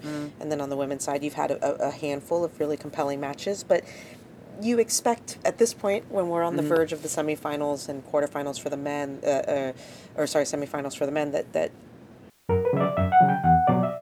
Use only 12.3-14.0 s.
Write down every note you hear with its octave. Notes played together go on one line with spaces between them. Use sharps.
F#2 A#4
B4
C#3 F#3 E5
D5
F#2 E5
F#5
C#3 F#3
G5
E2 F#5
B2 F#3 D5
E5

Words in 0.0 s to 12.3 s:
Mm. And then on the women's side, you've had a, a, handful of really compelling matches. But you expect at this point, when we're on mm-hmm. the verge of the semifinals and quarterfinals for the men, uh, uh, or sorry, semifinals for the men, that, that